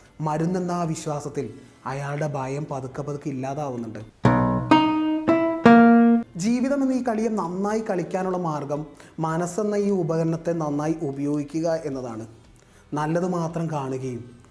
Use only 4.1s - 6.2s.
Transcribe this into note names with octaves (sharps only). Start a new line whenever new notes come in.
B1
D#4
E4
A#3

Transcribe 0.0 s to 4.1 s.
മരുന്നെന്ന ആ വിശ്വാസത്തിൽ? അയാളുടെ ഭയം പതുക്കെ പതുക്കെ ഇല്ലാതാവുന്നുണ്ട്.